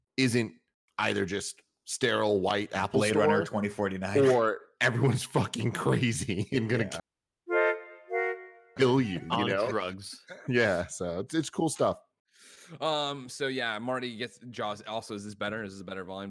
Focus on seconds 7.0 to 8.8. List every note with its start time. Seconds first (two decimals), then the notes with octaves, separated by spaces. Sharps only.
7.48 F4 A4 C5 D#5
8.07 F#4 A#4 F5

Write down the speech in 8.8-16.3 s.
kill you. You on know? drugs. Yeah. So it's it's cool stuff. Um. So yeah, Marty gets Jaws. Also, is this better? Is this a better volume?